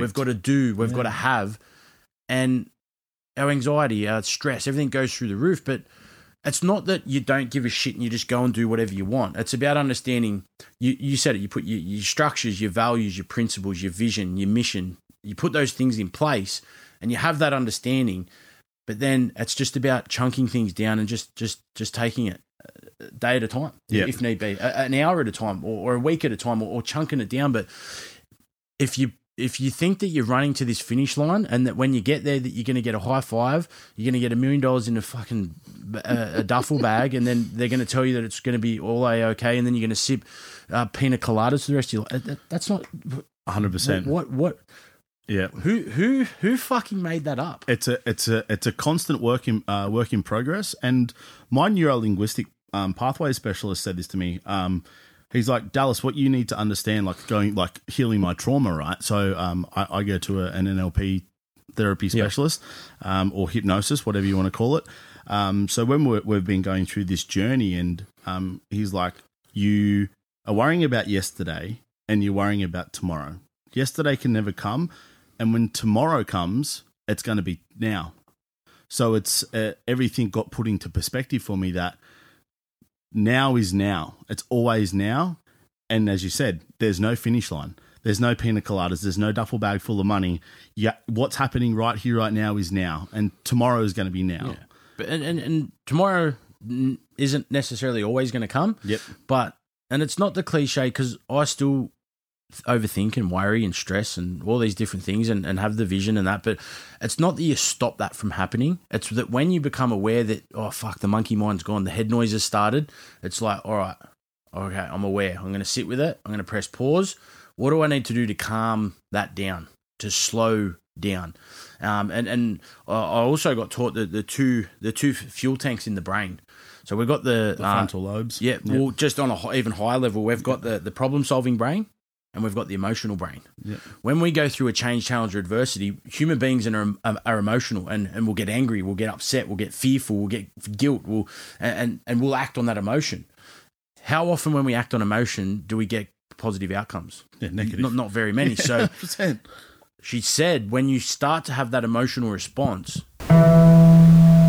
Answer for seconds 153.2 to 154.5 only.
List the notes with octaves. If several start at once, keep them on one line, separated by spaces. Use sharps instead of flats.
E3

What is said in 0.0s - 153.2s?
we've got to do, we've got to have, and our anxiety, our stress, everything goes through the roof. But it's not that you don't give a shit and you just go and do whatever you want. It's about understanding. You you said it. You put your, your structures, your values, your principles, your vision, your mission. You put those things in place, and you have that understanding. But then it's just about chunking things down and just just just taking it uh, day at a time, Yeah. if need be, an hour at a time, or, or a week at a time, or, or chunking it down. But if you if you think that you're running to this finish line and that when you get there that you're going to get a high five, you're going to get a million dollars in a fucking uh, a duffel bag, and then they're going to tell you that it's going to be all a okay, and then you're going to sip uh, pina coladas for the rest of your life. That, that's not hundred percent. what what Yeah. who who who fucking made that up. it's a it's a it's a constant work in uh, work in progress. And my neuro linguistic um, pathway specialist said this to me. Um, he's like Dallas, what you need to understand, like going like healing my trauma, right? So um, I, I go to a, an NLP therapy specialist um, or hypnosis, whatever you want to call it. Um, so when we're, we've been going through this journey, and um, he's like, you are worrying about yesterday and you're worrying about tomorrow. Yesterday can never come, and when tomorrow comes, it's going to be now. So it's uh, everything got put into perspective for me that now is now. It's always now. And as you said, there's no finish line. There's no pina coladas. There's no duffel bag full of money. Yeah, what's happening right here, right now is now, and tomorrow is going to be now. Yeah. But and, and, and tomorrow isn't necessarily always going to come. Yep. But and it's not the cliche because I still overthink and worry and stress and all these different things and, and have the vision and that. But it's not that you stop that from happening. It's that when you become aware that oh fuck the monkey mind's gone, the head noise has started. It's like all right, okay, I'm aware. I'm going to sit with it. I'm going to press pause. What do I need to do to calm that down? To slow down, um, and and I also got taught that the two the two fuel tanks in the brain. So we've got the, The uh, frontal lobes. yeah, well, just on a even higher level, we've got the, the problem solving brain and we've got the emotional brain. Yep. When we go through a change, challenge, or adversity, human beings are, are, are emotional and, and we'll get angry, we'll get upset, we'll get fearful, we'll get guilt, we'll, and, and, we'll act on that emotion. How often, when we act on emotion, do we get positive outcomes? Yeah, negative. Not, not very many. So, 100%. she said when you start to have that emotional response,